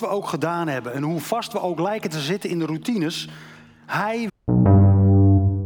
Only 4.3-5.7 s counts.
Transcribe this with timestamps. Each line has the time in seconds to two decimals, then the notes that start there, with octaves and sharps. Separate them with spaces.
4.48 B1
4.66 G2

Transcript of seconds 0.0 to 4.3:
we ook gedaan hebben en hoe vast we ook lijken te zitten in de routines, hij